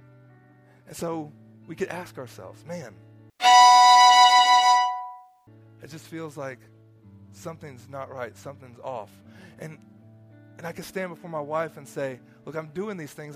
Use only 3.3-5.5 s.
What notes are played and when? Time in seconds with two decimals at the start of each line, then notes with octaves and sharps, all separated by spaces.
3.41 F#5 B5